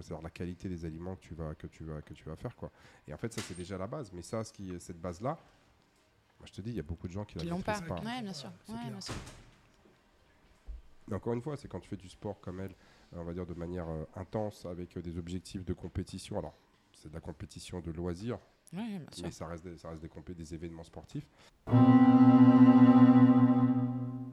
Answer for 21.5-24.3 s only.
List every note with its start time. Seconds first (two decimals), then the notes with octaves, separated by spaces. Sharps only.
21.67 B2 C4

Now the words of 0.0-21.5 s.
c'est-à-dire la qualité des aliments que tu vas, que tu vas, que tu vas faire. Quoi. Et en fait, ça, c'est déjà la base. Mais ça, ce qui, cette base-là, moi, je te dis, il y a beaucoup de gens qui Qui la l'ont pas. maîtrisent pas. Ouais, bien sûr. Ouais, bien sûr. Encore une fois, c'est quand tu fais du sport comme elle, euh, on va dire de manière euh, intense, avec euh, des objectifs de compétition. Alors, c'est de la compétition de loisirs, Ouais, bien sûr. mais ça reste des, ça reste des, compé- des événements sportifs.